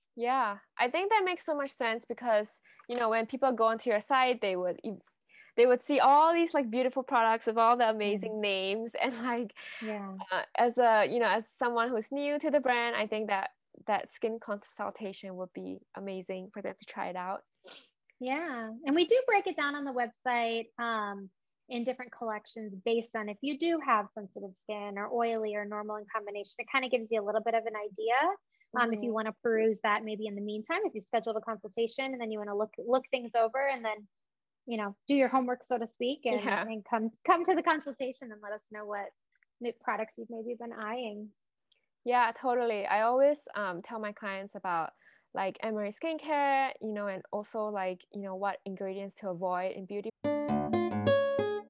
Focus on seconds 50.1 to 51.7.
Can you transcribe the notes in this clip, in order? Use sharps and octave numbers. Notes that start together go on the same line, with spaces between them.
D4
D2
F4
G#2
C#5
G#4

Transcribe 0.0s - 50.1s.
Yeah, I think that makes so much sense because you know when people go onto your site, they would they would see all these like beautiful products of all the amazing names and like Yeah. uh, as a you know as someone who's new to the brand, I think that that skin consultation would be amazing for them to try it out. Yeah, and we do break it down on the website um, in different collections based on if you do have sensitive skin or oily or normal in combination. It kind of gives you a little bit of an idea. Um, If you Mhm. want to peruse that, maybe in the meantime, if you scheduled a consultation and then you want to look look things over and then, you know, do your homework, so to speak, and, Yeah. and come come to the consultation and let us know what new products you've maybe been eyeing. Yeah, totally. I always um, tell my clients about like Anne Marie skincare, you know, and also like, you know, what ingredients to avoid in beauty